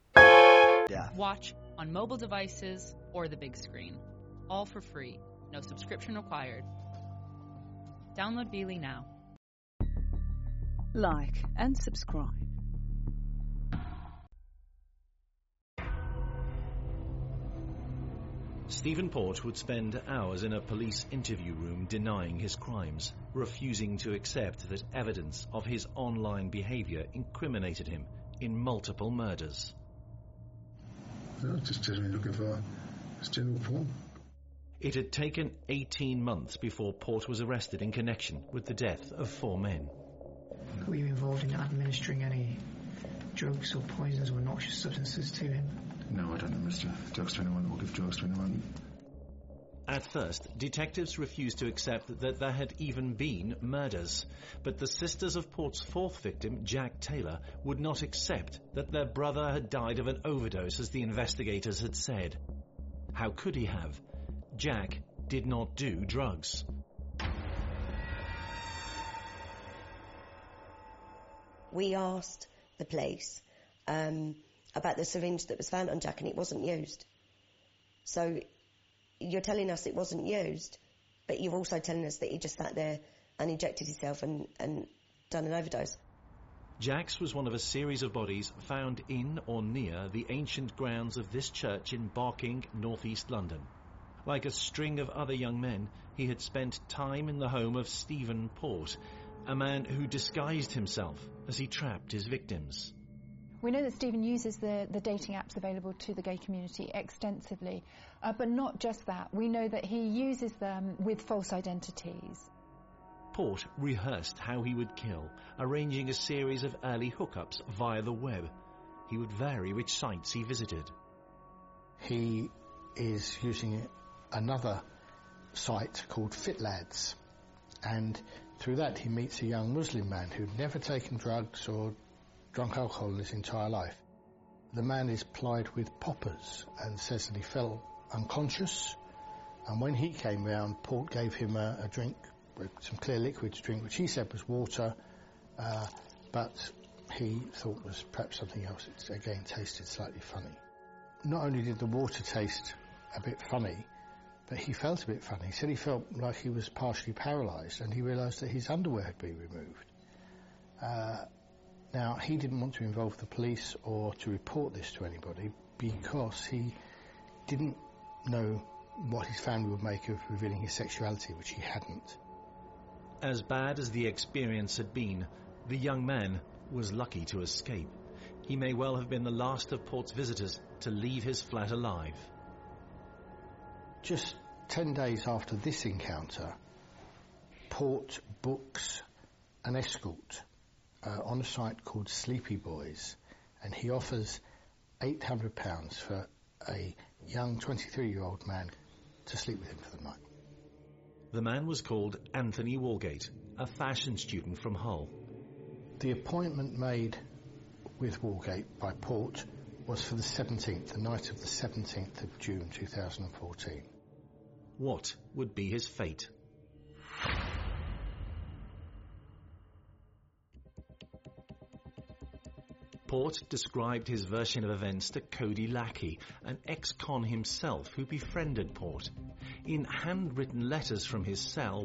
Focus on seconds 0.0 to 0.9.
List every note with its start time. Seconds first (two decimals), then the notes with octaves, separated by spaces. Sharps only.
0.17 F4 A4 C5 C#5 G#5 G#6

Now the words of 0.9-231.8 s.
death. Watch on mobile devices or the big screen. All for free. No subscription required. Download Beely now. Like and subscribe. Stephen Port would spend hours in a police interview room denying his crimes, refusing to accept that evidence of his online behaviour incriminated him in multiple murders. No, just generally looking for general porn. It had taken 18 months before Port was arrested in connection with the death of four men. Were you involved in administering any drugs or poisons or noxious substances to him? No, I don't know, Mr. drugs to anyone or give drugs to anyone. At first, detectives refused to accept that there had even been murders. But the sisters of Port's fourth victim, Jack Taylor, would not accept that their brother had died of an overdose as the investigators had said. How could he have? Jack did not do drugs. We asked the police um, about the syringe that was found on Jack and it wasn't used. So you're telling us it wasn't used, but you're also telling us that he just sat there and injected himself and, and done an overdose. Jack's was one of a series of bodies found in or near the ancient grounds of this church in Barking, northeast London. Like a string of other young men, he had spent time in the home of Stephen Port, a man who disguised himself as he trapped his victims. We know that Stephen uses the, the dating apps available to the gay community extensively, uh, but not just that. We know that he uses them with false identities. Port rehearsed how he would kill, arranging a series of early hookups via the web. He would vary which sites he visited. He is using another site called FitLads, and through that he meets a young Muslim man who'd never taken drugs or drunk alcohol in his entire life. The man is plied with poppers and says that he fell unconscious. And when he came round, Port gave him a, a drink, some clear liquid to drink, which he said was water, uh, but he thought was perhaps something else. It again tasted slightly funny. Not only did the water taste a bit funny, but he felt a bit funny. He said he felt like he was partially paralysed and he realised that his underwear had been removed. Uh, now, he didn't want to involve the police or to report this to anybody because he didn't know what his family would make of revealing his sexuality, which he hadn't. As bad as the experience had been, the young man was lucky to escape. He may well have been the last of Port's visitors to leave his flat alive. Just 10 days after this encounter, Port books an escort uh, on a site called Sleepy Boys, and he offers £800 for a young 23 year old man to sleep with him for the night. The man was called Anthony Walgate, a fashion student from Hull. The appointment made with Walgate by Port was for the 17th, the night of the 17th of June 2014. What would be his fate? Port described his version of events to Cody Lackey, an ex-con himself who befriended Port. In handwritten letters from his cell